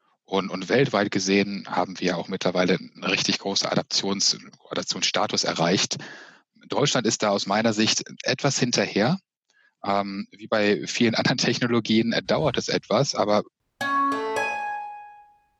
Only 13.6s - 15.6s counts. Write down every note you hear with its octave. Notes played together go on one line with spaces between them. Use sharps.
C#4
A3
G#5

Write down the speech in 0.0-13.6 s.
Und, und weltweit gesehen haben wir auch mittlerweile einen richtig großen Adaptions, Adaptionsstatus erreicht. Deutschland ist da aus meiner Sicht etwas hinterher. Ähm, wie bei vielen anderen Technologien äh, dauert es etwas, aber